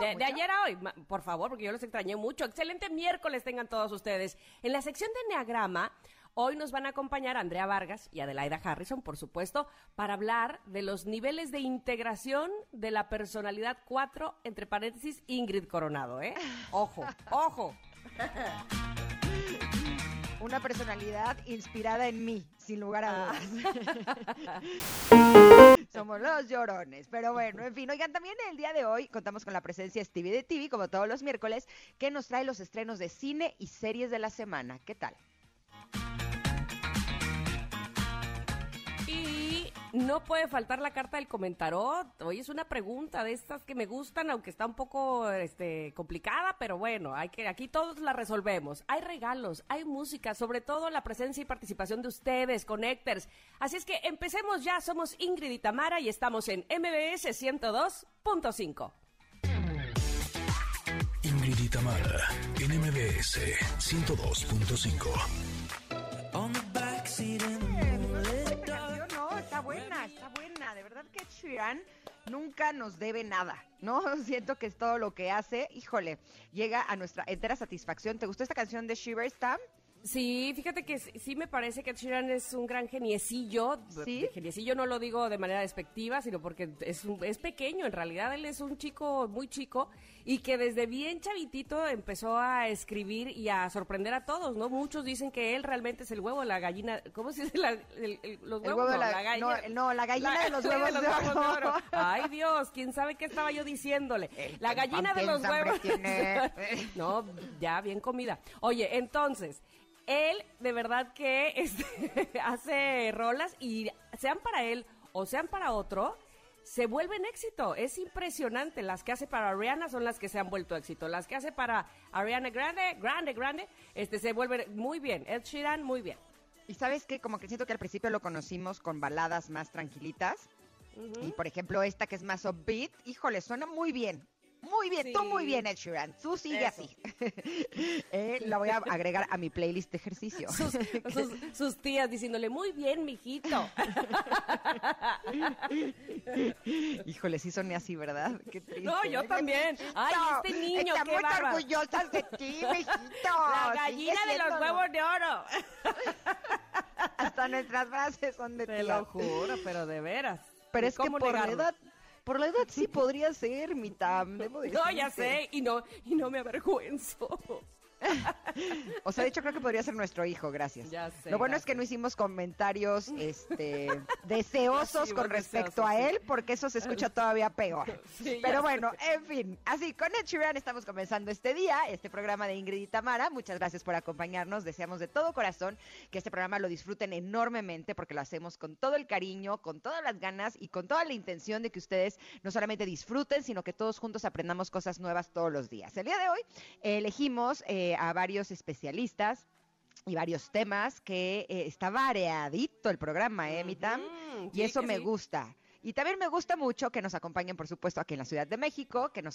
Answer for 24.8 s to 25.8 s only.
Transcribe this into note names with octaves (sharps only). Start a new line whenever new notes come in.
A#3 A#4
G#3 G#4
A#4
C4 C5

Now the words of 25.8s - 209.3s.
Somos los llorones. Pero bueno, en fin, oigan, también el día de hoy contamos con la presencia de Stevie de TV, como todos los miércoles, que nos trae los estrenos de cine y series de la semana. ¿Qué tal? No puede faltar la carta del comentarot. Hoy es una pregunta de estas que me gustan, aunque está un poco este, complicada, pero bueno, hay que, aquí todos la resolvemos. Hay regalos, hay música, sobre todo la presencia y participación de ustedes, Connectors. Así es que empecemos ya. Somos Ingrid y Tamara y estamos en MBS 102.5. Ingrid y Tamara, en MBS 102.5. buena, está buena. De verdad que Sheeran nunca nos debe nada, ¿no? Siento que es todo lo que hace. Híjole, llega a nuestra entera satisfacción. ¿Te gustó esta canción de Shiver Stam? Sí, fíjate que sí me parece que Sheeran es un gran geniecillo. ¿Sí? Geniecillo no lo digo de manera despectiva, sino porque es, es pequeño. En realidad él es un chico muy chico y que desde bien chavitito empezó a escribir y a sorprender a todos, ¿no? Muchos dicen que él realmente es el huevo de la gallina. ¿Cómo se dice? La, los huevos de la, gallina. No, la gallina de los huevos, de, oro. Ay, Dios, quién sabe qué estaba yo diciéndole. la gallina de los huevos. no, ya bien comida. Oye, entonces él de verdad que este, hace rolas y sean para él o sean para otro, se vuelven éxito. Es impresionante. Las que hace para Ariana son las que se han vuelto éxito. Las que hace para Ariana Grande, Grande, Grande, este se vuelven muy bien. Ed Sheeran, muy bien. Y sabes que como que siento que al principio lo conocimos con baladas más tranquilitas. Y por ejemplo, esta que es más upbeat, híjole, suena muy bien. Muy bien, tú muy bien, Ed Sheeran. Tú sigue así. eh, la voy a agregar a mi playlist de ejercicio. Sus, tías diciéndole, muy bien, mijito. Híjole, sí soné así, ¿verdad? Qué triste. No, yo también. Ay, este niño, Está qué muy orgullosas de ti, mijito. La gallina de los huevos de oro. Hasta nuestras frases son de ti. Te lo juro, pero de veras. Pero es que por la edad por la edad sí podría ser mi tam. No, ya sé, y no, y no me avergüenzo. o sea, de hecho creo que podría ser nuestro hijo, gracias. Lo bueno es que no hicimos comentarios este deseosos con respecto a él, porque eso se escucha todavía peor. Pero bueno, en fin, así con Ed Sheeran estamos comenzando este día, este programa de Ingrid y Tamara. Muchas gracias por acompañarnos. Deseamos de todo corazón que este programa lo disfruten enormemente porque lo hacemos con todo el cariño, con todas las ganas y con toda la intención de que ustedes no solamente disfruten, sino que todos juntos aprendamos cosas nuevas todos los días. El día de hoy elegimos eh, a varios especialistas y varios temas que eh, está variadito el programa, ¿eh, Mitam? y eso me gusta. Y también me gusta mucho que nos acompañen, por supuesto, aquí en la Ciudad de México, que nos